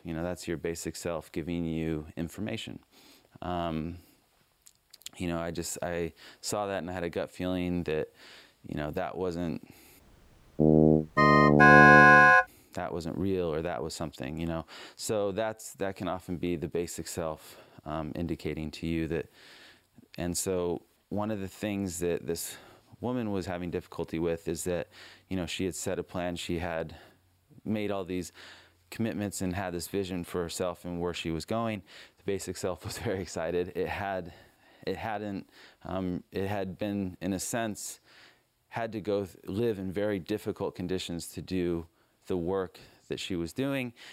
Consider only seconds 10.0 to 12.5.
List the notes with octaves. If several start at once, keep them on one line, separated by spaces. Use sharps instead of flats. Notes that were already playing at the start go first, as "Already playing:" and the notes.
D#2
D2 D#5 C6
C5 F#5 G#5